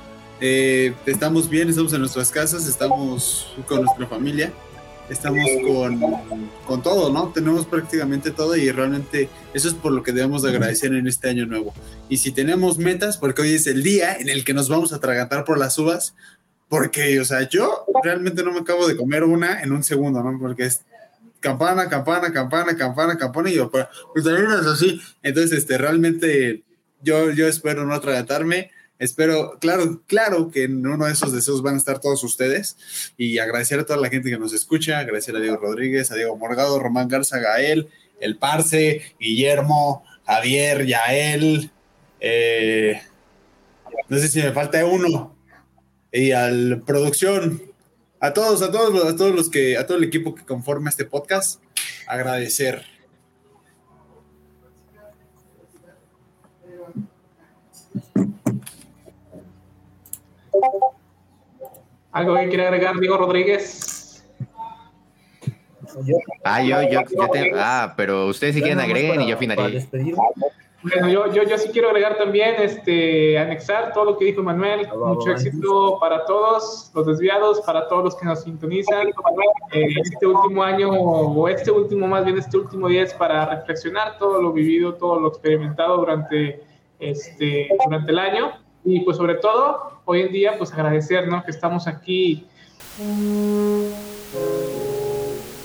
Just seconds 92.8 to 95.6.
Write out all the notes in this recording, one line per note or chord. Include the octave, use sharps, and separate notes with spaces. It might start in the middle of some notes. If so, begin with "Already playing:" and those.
G#3
C#3 E3 G#4 C5
D2 B2 D3 G#4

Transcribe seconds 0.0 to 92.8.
Eh, estamos bien, estamos en nuestras casas, estamos con nuestra familia, estamos con, con, todo, ¿no? Tenemos prácticamente todo y realmente eso es por lo que debemos de agradecer en este año nuevo. Y si tenemos metas, porque hoy es el día en el que nos vamos a atragantar por las uvas, porque, o sea, yo realmente no me acabo de comer una en un segundo, ¿no? Porque es campana, campana, campana, campana, campana, y yo, pues, pues así. Entonces, este, realmente yo, yo espero no atragantarme Espero, claro, claro que en uno de esos deseos van a estar todos ustedes y agradecer a toda la gente que nos escucha, agradecer a Diego Rodríguez, a Diego Morgado, Román Garza, Gael, El Parce, Guillermo, Javier, Yael, eh, no sé si me falta uno, y a la producción, a todos, a todos, a todos los que, a todo el equipo que conforma este podcast, agradecer. ¿Algo que quiere agregar Diego Rodríguez? Ah, yo, yo, yo te, ah, pero ustedes si quieren agreguen y yo finalizo. Bueno, yo, yo, yo sí quiero agregar también, este, anexar todo lo que dijo Manuel. Mucho éxito para todos los desviados, para todos los que nos sintonizan. Eh, este último año, o este último, más bien este último día es para reflexionar todo lo vivido, todo lo experimentado durante, este, durante el año y pues sobre todo, hoy en día, pues agradecer, ¿no? Que estamos aquí